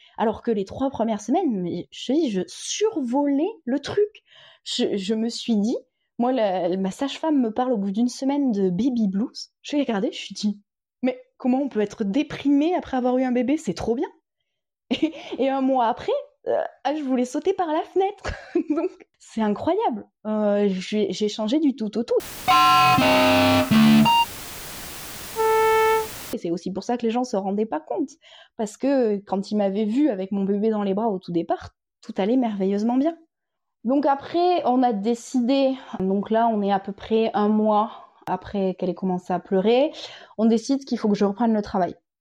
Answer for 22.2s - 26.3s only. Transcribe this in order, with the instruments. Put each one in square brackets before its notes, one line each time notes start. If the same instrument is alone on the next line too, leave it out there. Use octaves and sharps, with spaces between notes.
[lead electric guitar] F#5 C6
C4 D#5
D2 A3
A#5
[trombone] A4